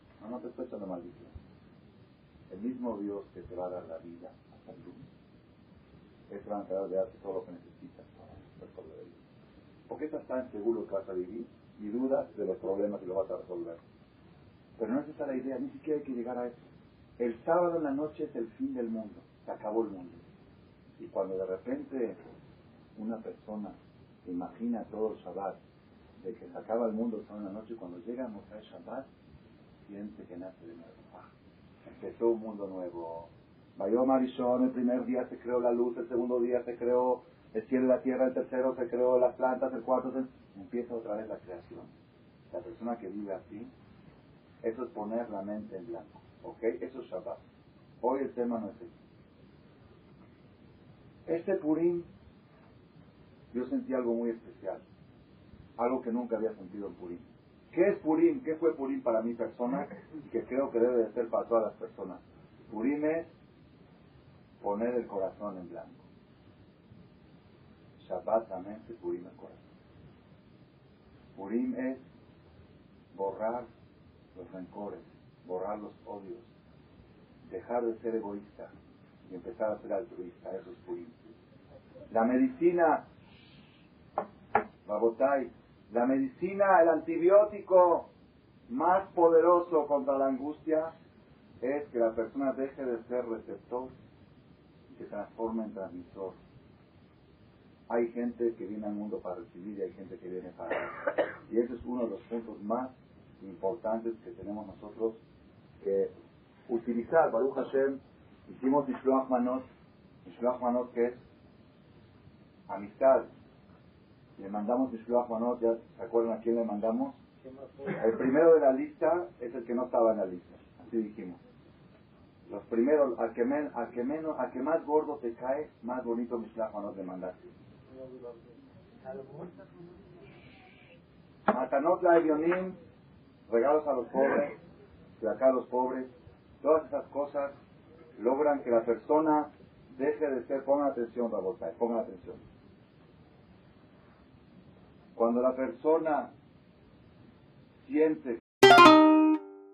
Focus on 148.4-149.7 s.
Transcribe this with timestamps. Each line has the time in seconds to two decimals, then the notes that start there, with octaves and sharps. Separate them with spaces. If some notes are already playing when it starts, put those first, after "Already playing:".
148.63 G4
148.70 F5
148.78 F4
148.85 D#4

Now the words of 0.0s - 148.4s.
No, no te estoy echando maldiciones. El mismo Dios que te va a dar la vida hasta el lunes es va a de darte todo lo que necesitas para resolver el ¿Por qué estás tan seguro que vas a vivir y dudas de los problemas y lo vas a resolver? Pero no es esa la idea, ni siquiera hay que llegar a eso. El sábado en la noche es el fin del mundo, se acabó el mundo. Y cuando de repente una persona imagina todo el Shabbat de que se acaba el mundo son la noche, cuando llega a Shabbat, siente que nace de nuevo. Empezó un mundo nuevo. Vayó Marishon, el primer día se creó la luz, el segundo día se creó el cielo y la tierra, el tercero se creó las plantas, el cuarto se... empieza otra vez la creación. La persona que vive así, eso es poner la mente en blanco. ¿Ok? Eso es Shabbat. Hoy el tema no es eso. Este Purim, yo sentí algo muy especial algo que nunca había sentido en Purim. ¿Qué es Purim? ¿Qué fue Purim para mi persona? Y que creo que debe de ser para todas las personas. Purim es poner el corazón en blanco. Shabbat también se Purim el corazón. Purim es borrar los rencores, borrar los odios, dejar de ser egoísta y empezar a ser altruista. Eso es Purim. La medicina, Babotay, la medicina, el antibiótico más poderoso contra la angustia es que la persona deje de ser receptor y se transforme en transmisor. Hay gente que viene al mundo para recibir y hay gente que viene para dar. Y ese es uno de los puntos más importantes que tenemos nosotros que utilizar. Baruch Hashem, hicimos Mishloach Manot, Mishloach Manot que es amistad. Le mandamos Mishloach Manot, ¿ya se acuerdan a quién le mandamos? El primero de la lista es el que no estaba en la lista, así dijimos. Los primeros, al que, que, menos, al que más gordo te cae, más bonito Mishloach Manot le mandaste. Matanot la regalos a los pobres, acá a los pobres, todas esas cosas logran que la persona deje de ser, pongan atención, Rabotay, pongan atención. Cuando la persona siente